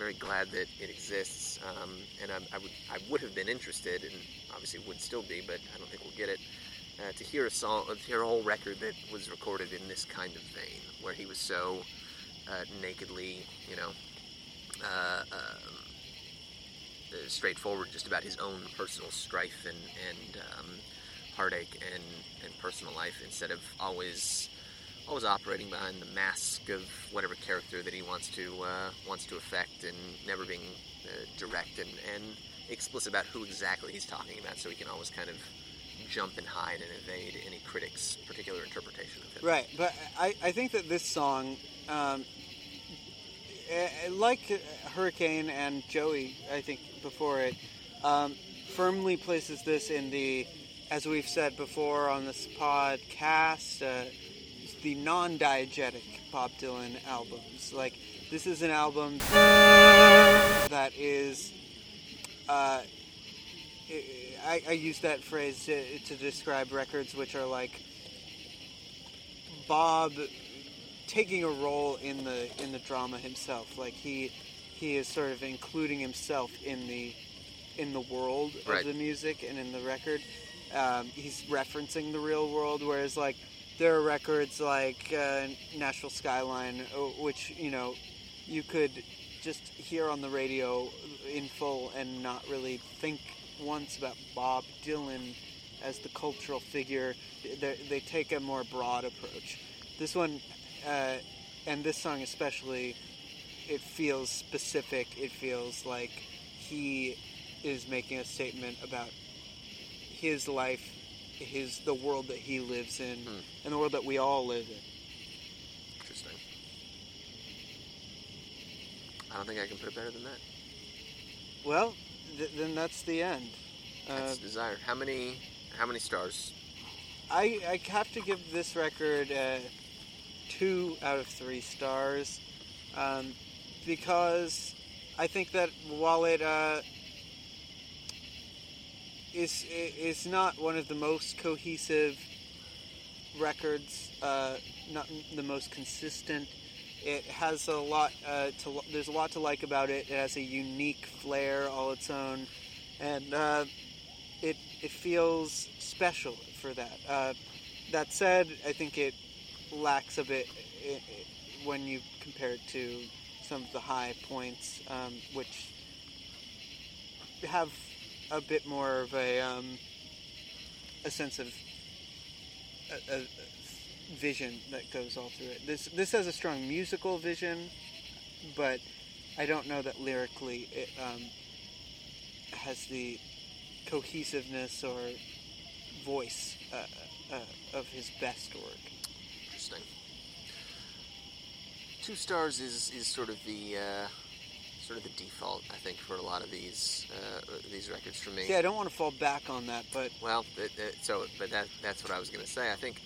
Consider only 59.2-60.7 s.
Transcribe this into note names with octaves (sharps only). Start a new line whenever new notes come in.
G#3 D5